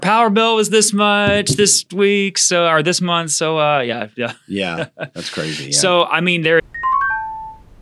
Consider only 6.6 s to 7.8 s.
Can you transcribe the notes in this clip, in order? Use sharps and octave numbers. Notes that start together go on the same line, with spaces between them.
A#6
C6
C#6
G6
A5